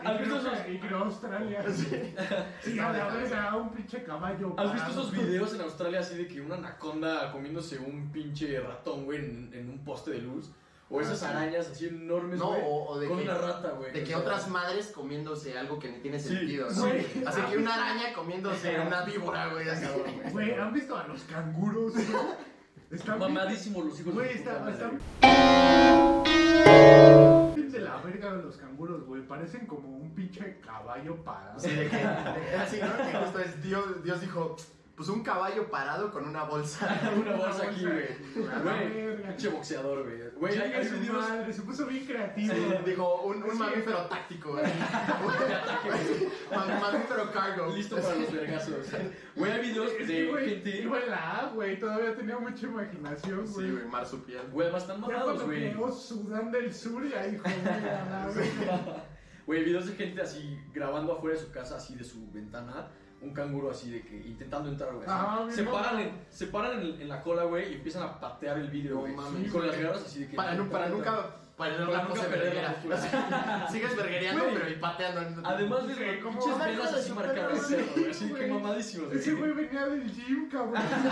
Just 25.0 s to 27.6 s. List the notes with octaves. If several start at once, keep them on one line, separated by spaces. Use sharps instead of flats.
C4 C#4 F4 G5
E2 E4
D#4 E4
D3 E3 F3 E4 G#4 C#5